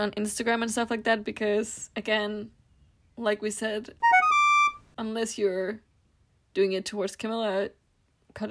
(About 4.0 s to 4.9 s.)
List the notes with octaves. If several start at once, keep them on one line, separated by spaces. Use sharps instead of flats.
A#5
F#5
D#6
D6